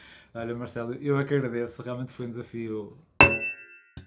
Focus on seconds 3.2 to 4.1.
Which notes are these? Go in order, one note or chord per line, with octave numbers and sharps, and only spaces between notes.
E7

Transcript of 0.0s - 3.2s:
Olha, Marcelo, eu é que agradeço. Realmente foi um desafio